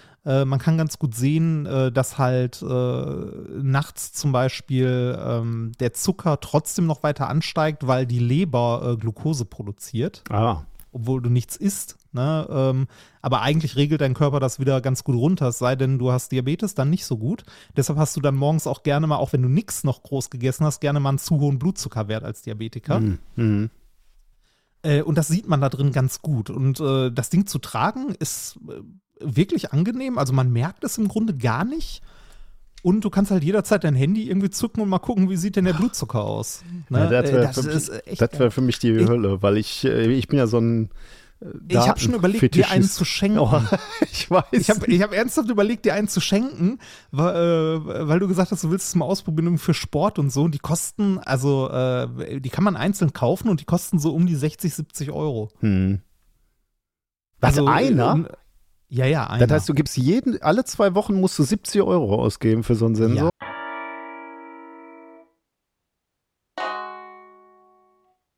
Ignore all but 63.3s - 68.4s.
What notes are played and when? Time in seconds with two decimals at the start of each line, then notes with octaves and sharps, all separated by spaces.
63.42 C#4 E4 A#4 D5
66.58 G#3 F#4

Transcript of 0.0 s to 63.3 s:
äh, man kann ganz gut sehen, äh, dass halt äh, nachts zum Beispiel ähm, der Zucker trotzdem noch weiter ansteigt, weil die Leber äh, Glucose produziert Ah. obwohl du nichts isst. Ne? Ähm, aber eigentlich regelt dein Körper das wieder ganz gut runter, es sei denn, du hast Diabetes, dann nicht so gut. Deshalb hast du dann morgens auch gerne mal, auch wenn du nichts noch groß gegessen hast, gerne mal einen zu hohen Blutzuckerwert als Diabetiker. Hm. Äh, und das sieht man da drin ganz gut. Und äh, das Ding zu tragen ist äh, wirklich angenehm. Also man merkt es im Grunde gar nicht. Und du kannst halt jederzeit dein Handy irgendwie zücken und mal gucken, wie sieht denn der Blutzucker aus. Ne? Ja, das Äh, wäre für, wär für mich die Hölle, weil ich, äh, ich bin ja so ein Ich habe schon überlegt, dir einen zu schenken. Oh, ich weiß. Ich habe hab ernsthaft überlegt, dir einen zu schenken, weil, äh, weil du gesagt hast, du willst es mal ausprobieren für Sport und so. Und die kosten, also äh, die kann man einzeln kaufen und die kosten so um die 60, 70 Euro. hm. Was, Also, einer? ähm, ja, ja, einer. Das heißt, du gibst jeden, alle zwei Wochen musst du 70 Euro ausgeben für so einen Sensor.